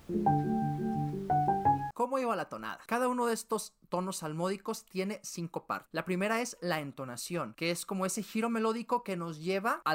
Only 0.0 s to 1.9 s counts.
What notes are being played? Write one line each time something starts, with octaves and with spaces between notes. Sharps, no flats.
F3
G#3
D3 G5
F#3 A3
D3
F#3 A3
D3
G3
D3 F#5
G3 G5
C#3 G#5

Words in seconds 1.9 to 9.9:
cómo iba la tonada. Cada uno de estos tonos salmódicos tiene cinco partes. La primera es la entonación, que es como ese giro melódico que nos lleva a